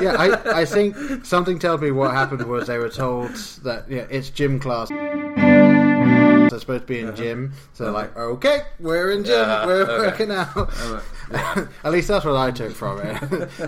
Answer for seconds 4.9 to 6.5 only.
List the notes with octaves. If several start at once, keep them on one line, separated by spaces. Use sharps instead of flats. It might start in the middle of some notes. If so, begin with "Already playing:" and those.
Already playing: D4
D3 G3 B3 D4
B2 F#3 A3 D4